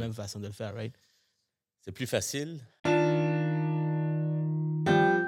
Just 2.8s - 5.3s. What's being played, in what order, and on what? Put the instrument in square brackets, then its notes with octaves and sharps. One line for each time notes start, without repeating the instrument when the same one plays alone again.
[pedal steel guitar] D#3 A5 [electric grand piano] D4 [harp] F4 F5
[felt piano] F3 C4 [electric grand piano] G3 [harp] G5 G6